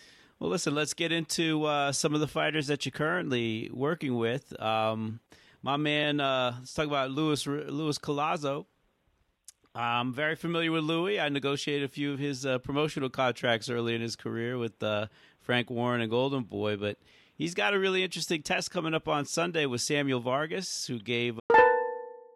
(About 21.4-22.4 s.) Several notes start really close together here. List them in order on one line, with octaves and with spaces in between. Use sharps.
A#4 A5 B4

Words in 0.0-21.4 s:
Well, listen, let's get into uh, some of the fighters that you're currently working with. Um, my man, uh, let's talk about Luis Luis Collazo. I'm very familiar with Luis. I negotiated a few of his uh, promotional contracts early in his career with uh, Frank Warren and Golden Boy, but he's got a really interesting test coming up on Sunday with Samuel Vargas, who gave